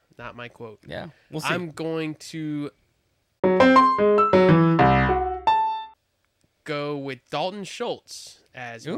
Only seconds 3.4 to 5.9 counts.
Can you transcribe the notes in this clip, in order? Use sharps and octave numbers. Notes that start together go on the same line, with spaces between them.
F#3
C4
C6
G#3
E6
F#3
E3
C2
F#4
A5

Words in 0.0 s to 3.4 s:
Not my quote. Yeah, we'll see. I'm going to